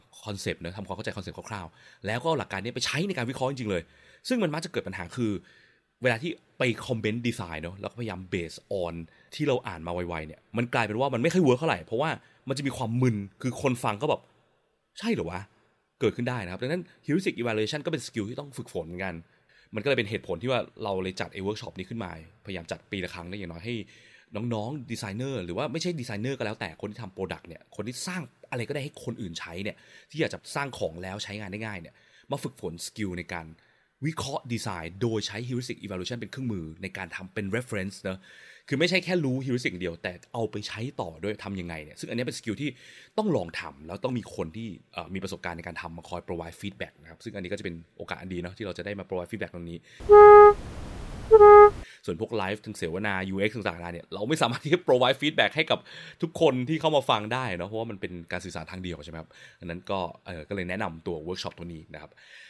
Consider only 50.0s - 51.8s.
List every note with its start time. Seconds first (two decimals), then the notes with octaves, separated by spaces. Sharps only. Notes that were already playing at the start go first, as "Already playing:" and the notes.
50.09 G#4
51.31 A4
51.39 G#4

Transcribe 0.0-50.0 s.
concept นะทำความเข้าใจ concept คร่าว ๆ แล้วก็หลักการนี้ไปใช้ในการวิเคราะห์จริง ๆ เลย ซึ่งมันมักจะเกิดปัญหาคือ เวลาที่ไป comment design เนาะแล้วก็พยายาม base on ที่เราอ่านมาไวๆเนี่ยมันกลายเป็นว่ามันไม่ค่อย work เท่าไหร่ เพราะว่า มันจะมีความมึนคือคนฟังก็แบบใช่เหรอวะ เกิดขึ้นได้นะครับ ดังนั้น heuristic evaluation ก็เป็น skill ที่ต้องฝึกฝนเหมือนกัน มันก็เลยเป็นเหตุผลที่ว่าเราเลยจัดไอ้เวิร์กช็อปนี้ขึ้นมาพยายามจัดปีละครั้งได้อย่างน้อยให้ น้องๆดีไซเนอร์หรือว่าไม่ใช่ดีไซเนอร์ก็แล้วแต่คนที่ทำ product เนี่ยคนที่สร้างอะไรก็ได้ให้คนอื่นใช้เนี่ย ที่อยากจะสร้างของแล้วใช้งานได้ง่ายเนี่ย มาฝึกฝน skill ในการ วิเคราะห์ดีไซน์โดยใช้ heuristic evaluation เป็นเครื่องมือในการทำเป็น reference นะ คือไม่ใช่แค่รู้ heuristic เดียวแต่เอาไปใช้ต่อด้วยทำยังไงเนี่ยซึ่งอันนี้เป็นสกิลที่ ต้องลองทำแล้วต้องมีคนที่ มีประสบการณ์ในการทำมาคอย provide feedback นะครับซึ่งอันนี้ก็จะเป็นโอกาสอันดีเนาะที่เราจะได้มา provide feedback ตรงนี้